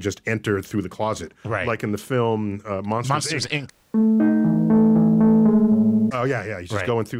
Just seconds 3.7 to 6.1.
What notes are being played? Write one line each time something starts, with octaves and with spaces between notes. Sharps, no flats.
A3
D#4
E3
A3
E3
A3
G#3
A2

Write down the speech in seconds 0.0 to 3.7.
just enter through the closet, Right. Like in the film uh, Monsters, Monsters, Inc.